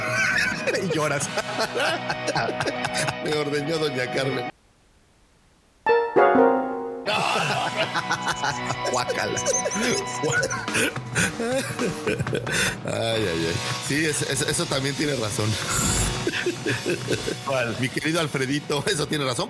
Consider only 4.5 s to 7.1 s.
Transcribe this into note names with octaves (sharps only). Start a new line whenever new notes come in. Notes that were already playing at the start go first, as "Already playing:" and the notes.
A#4 A5
F#4 G#4 B4 C#5 F5
C4 A#4